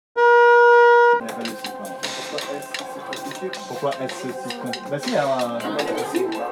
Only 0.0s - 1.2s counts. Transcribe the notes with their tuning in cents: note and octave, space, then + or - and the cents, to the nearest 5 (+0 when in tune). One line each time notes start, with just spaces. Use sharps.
A#4 +40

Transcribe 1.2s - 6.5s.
mais pas pardon. Pourquoi est-ce si compliqué Bah si, il y a un... Si,